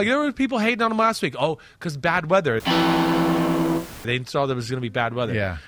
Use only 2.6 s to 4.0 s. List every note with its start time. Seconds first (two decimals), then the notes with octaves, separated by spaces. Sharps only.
2.67 F2 E3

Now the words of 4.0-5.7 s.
They saw there was going to be bad weather. Yeah.